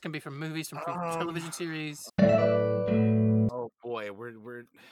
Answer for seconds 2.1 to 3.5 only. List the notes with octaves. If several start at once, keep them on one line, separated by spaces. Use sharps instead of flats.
A2 F#3 A3 D5
E5
B4 D5
A2 F#3 A3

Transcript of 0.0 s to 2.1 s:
Can be from movies. From, from Um, television series.